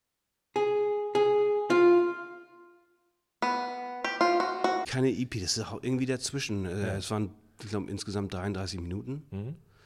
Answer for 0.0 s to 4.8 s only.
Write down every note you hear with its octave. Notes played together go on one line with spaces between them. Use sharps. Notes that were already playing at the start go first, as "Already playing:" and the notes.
G#4
G#4
F4
B3
G4
F4
F#4
F#4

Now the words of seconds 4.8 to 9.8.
Keine EP, das ist auch irgendwie dazwischen. Äh, ja. Es waren, ich glaube, insgesamt 33 Minuten. Mhm.